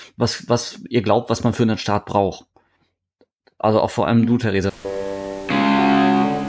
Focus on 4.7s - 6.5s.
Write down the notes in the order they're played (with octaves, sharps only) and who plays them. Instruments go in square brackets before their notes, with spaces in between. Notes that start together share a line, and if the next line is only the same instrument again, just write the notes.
[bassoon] G2
[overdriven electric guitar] C#3 G#3
[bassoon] F#4
D3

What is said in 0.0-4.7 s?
was, was ihr glaubt, was man für einen Staat braucht. Also auch vor allem du, Theresa.